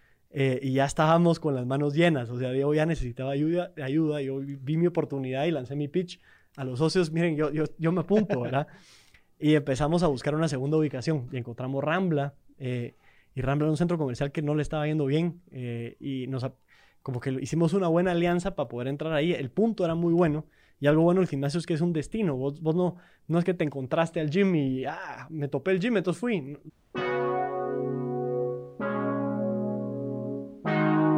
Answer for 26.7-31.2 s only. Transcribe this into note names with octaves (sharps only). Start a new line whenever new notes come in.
C#3 B3 F#4
B2 G#3 C#4
D#3 G#3 D#4 F#4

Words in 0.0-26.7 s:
Eh, y ya estábamos con las manos llenas, o sea, Diego ya necesitaba ayuda, ayuda, yo vi mi oportunidad y lancé mi pitch a los socios, miren, yo, yo, yo me apunto, ¿verdad? y empezamos a buscar una segunda ubicación y encontramos Rambla, eh, y Rambla era un centro comercial que no le estaba yendo bien, eh, y nos, como que hicimos una buena alianza para poder entrar ahí, el punto era muy bueno, y algo bueno del gimnasio es que es un destino, vos, vos no, no es que te encontraste al gym y, ah, me topé el gym, entonces fui,